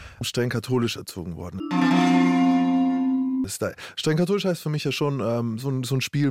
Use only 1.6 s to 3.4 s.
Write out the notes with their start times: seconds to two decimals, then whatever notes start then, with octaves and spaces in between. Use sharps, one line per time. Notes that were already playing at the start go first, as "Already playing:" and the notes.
Already playing: D4 E4
1.71 F3 C4
1.81 E3
1.91 F3 B3
2.11 C4
2.31 B3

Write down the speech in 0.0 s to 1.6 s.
streng katholisch erzogen worden.